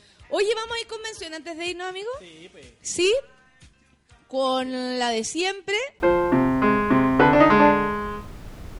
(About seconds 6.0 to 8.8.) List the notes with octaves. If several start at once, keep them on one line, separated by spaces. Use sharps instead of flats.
F3 C5
C3
G#3
C3
D3 B4
D4
D#4
G#3
D4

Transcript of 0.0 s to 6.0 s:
Oye, vamos a ir con mención antes de irnos, amigos. Sí, pues. Sí. Con la de siempre.